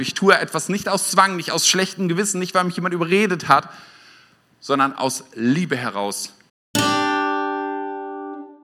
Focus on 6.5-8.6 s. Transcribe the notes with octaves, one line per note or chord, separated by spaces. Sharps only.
D4 G4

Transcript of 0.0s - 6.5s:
Ich tue etwas nicht aus Zwang, nicht aus schlechtem Gewissen, nicht weil mich jemand überredet hat, sondern aus Liebe heraus